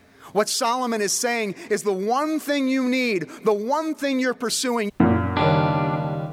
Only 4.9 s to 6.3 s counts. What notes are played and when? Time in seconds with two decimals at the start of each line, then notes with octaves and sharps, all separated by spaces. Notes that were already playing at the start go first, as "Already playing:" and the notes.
5.00 F#2 A#2
5.37 D#2 C#3 G3 D4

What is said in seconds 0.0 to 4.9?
What Solomon is saying is the one thing you need, the one thing you're pursuing,